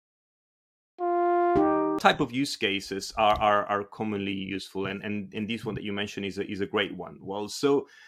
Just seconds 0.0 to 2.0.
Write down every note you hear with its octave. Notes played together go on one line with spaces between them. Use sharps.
F4
D#4 G4